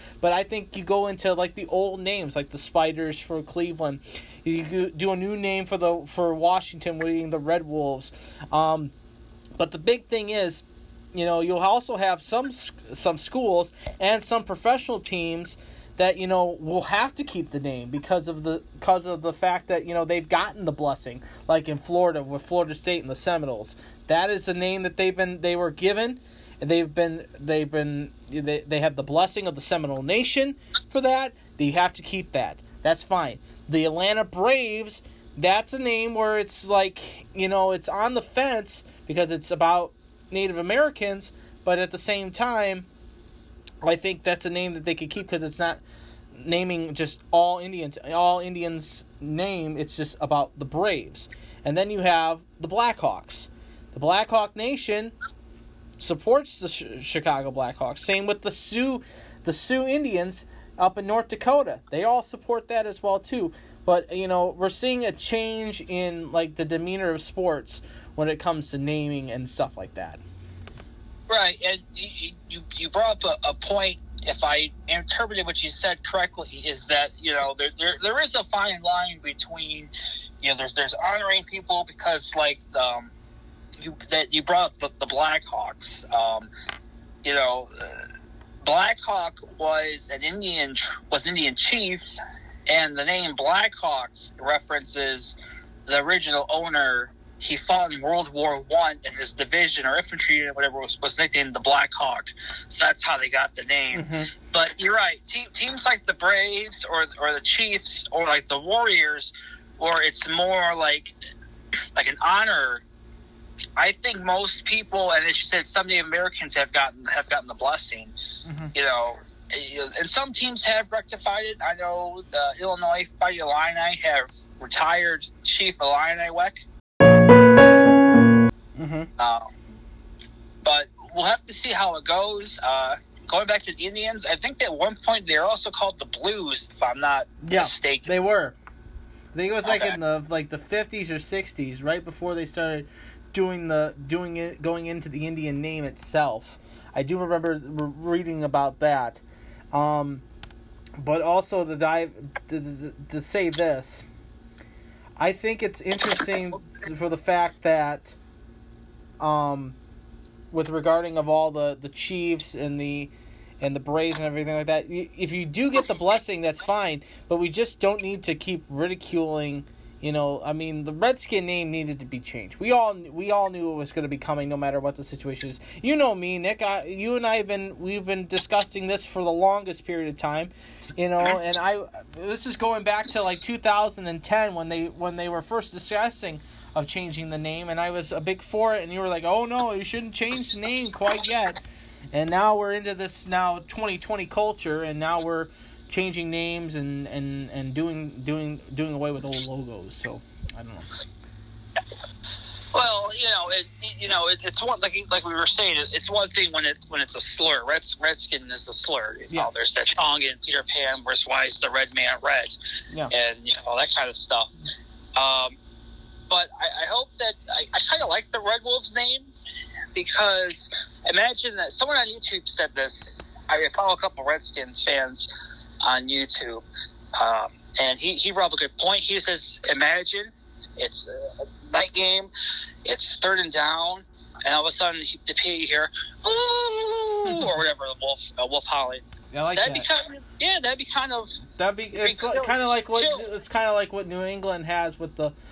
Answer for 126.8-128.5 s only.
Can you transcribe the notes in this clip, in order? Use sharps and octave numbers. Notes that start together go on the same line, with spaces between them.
A#1 C#5
A#2 B4
C#4 C#5
C#4
A#2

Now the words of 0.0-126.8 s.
But I think you go into like the old names, like the Spiders for Cleveland. You do a new name for the for Washington, being the Red Wolves. Um, but the big thing is, you know, you'll also have some some schools and some professional teams that you know will have to keep the name because of the because of the fact that you know they've gotten the blessing, like in Florida with Florida State and the Seminoles. That is the name that they've been they were given. And they've been they've been they, they have the blessing of the Seminole Nation for that. They have to keep that. That's fine. The Atlanta Braves, that's a name where it's like, you know, it's on the fence because it's about Native Americans, but at the same time, I think that's a name that they could keep because it's not naming just all Indians, all Indians name. It's just about the Braves, and then you have the Blackhawks. The Blackhawk Nation supports the Ch- Chicago Blackhawks. Same with the Sioux, the Sioux Indians up in North Dakota. They all support that as well too. But you know, we're seeing a change in like the demeanor of sports when it comes to naming and stuff like that. Right, and you you, brought up a, a point. If I interpreted what you said correctly, is that you know there, there there is a fine line between you know there's there's honoring people because like um you that you brought up the, the Blackhawks. Um, you know, uh, Blackhawk was an Indian was Indian chief, and the name Blackhawks references the original owner. He fought in World War One, and his division or infantry unit, whatever, was, was nicknamed the Black Hawk. So that's how they got the name. Mhm. But you're right. Te- teams like the Braves or or the Chiefs or like the Warriors, or it's more like like an honor. I think most people, and as you said, some Native Americans have gotten have gotten the blessing. Mhm. You know, and some teams have rectified it. I know the Illinois Fighting Illini have retired Chief Illiniwek.